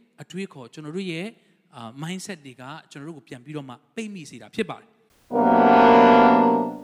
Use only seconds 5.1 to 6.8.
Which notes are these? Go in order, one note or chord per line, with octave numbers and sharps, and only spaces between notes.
C3 F#3 A#3 B3 D4 A#4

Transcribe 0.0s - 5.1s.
အတွေးခေါ်ကျွန်တော်တို့ရဲ့ အာ mindset တွေကကျွန်တော်တို့ကိုပြန်ပြီးတော့မှပိတ်မိစေတာဖြစ်ပါတယ်။